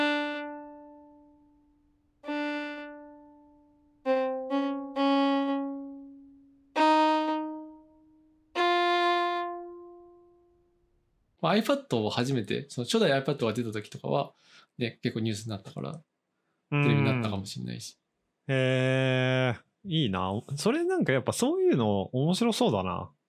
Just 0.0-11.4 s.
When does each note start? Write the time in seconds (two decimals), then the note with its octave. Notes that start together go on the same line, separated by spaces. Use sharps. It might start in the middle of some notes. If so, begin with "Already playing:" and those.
Already playing: D4
2.25 D4
4.05 C4
4.51 C#4
4.96 C#4
6.76 D#4
8.56 F4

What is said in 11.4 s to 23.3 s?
まあ、iPad を初めて、その初代 iPad が出た時とかは、ね、結構ニュースになったから、テテレビになったかもしれないし。へー。いいな。それなんかやっぱそういうの面白そうだな。